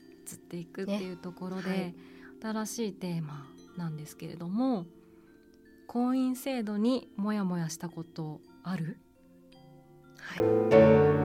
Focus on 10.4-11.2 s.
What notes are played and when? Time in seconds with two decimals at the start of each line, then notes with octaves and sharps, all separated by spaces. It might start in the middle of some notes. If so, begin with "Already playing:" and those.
Already playing: A2 F3 B3 A4
10.71 F#2 D3 F#3 A3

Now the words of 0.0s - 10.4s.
移っていくっていうところで、ね。はい新しいテーマなんですけれども婚姻制度にモヤモヤしたことある？はい。